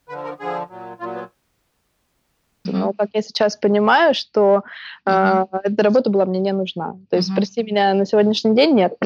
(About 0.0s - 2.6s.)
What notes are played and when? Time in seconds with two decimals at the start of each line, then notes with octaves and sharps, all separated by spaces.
0.09 D3 F3 B4
0.24 A#4
0.39 D3 F3 G#4
0.69 A#2 F#3
1.00 A#2 F#3 F4
1.15 B3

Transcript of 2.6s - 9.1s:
Mm-hmm. Но, как я сейчас понимаю, что mm-hmm. э, эта работа была мне не нужна. То есть, mm-hmm. прости меня, на сегодняшний день нет.